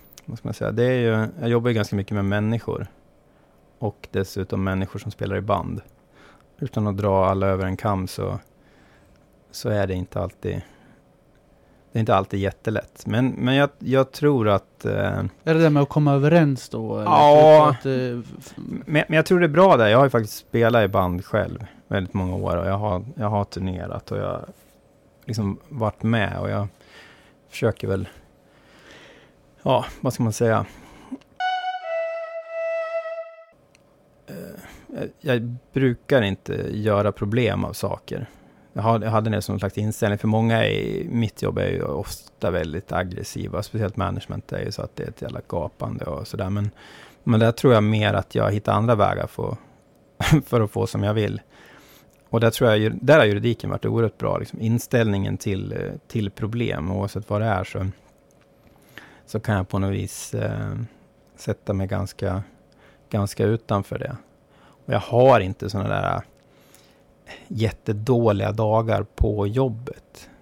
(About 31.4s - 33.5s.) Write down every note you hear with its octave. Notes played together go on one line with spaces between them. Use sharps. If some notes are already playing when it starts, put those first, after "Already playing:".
Already playing: F#5
E5
E5